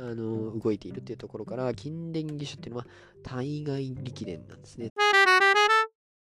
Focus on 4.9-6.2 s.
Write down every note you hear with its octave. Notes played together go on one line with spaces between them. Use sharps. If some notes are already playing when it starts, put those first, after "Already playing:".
G#4
G4
F#4
G4
G#4
A4